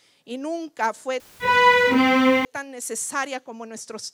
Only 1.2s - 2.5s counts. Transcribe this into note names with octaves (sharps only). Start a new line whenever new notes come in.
B4
C4